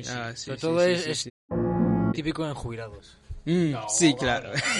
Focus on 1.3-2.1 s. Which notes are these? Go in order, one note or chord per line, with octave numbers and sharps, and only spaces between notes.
A#1 C#4
A2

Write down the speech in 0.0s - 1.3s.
sí, Ah, sí, Sobre sí, todo sí, es, sí, es sí.